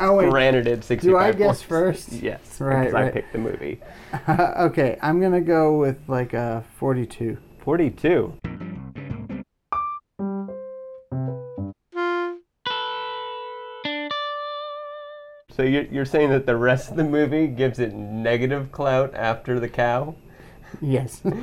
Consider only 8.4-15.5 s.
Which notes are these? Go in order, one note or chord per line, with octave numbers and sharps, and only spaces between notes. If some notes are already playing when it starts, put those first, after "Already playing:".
A#1 F2 A#2 D#3
G2 F3 G3
C2
G2 C#3
C2 G#2 A#3
C#2 G3 B3 C4
D6
G3
C5
C3
B4
G2
F4
A4 B4
D4
D5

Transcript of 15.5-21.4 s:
So you're, you're saying that the rest of the movie gives it negative clout after the cow? Yes.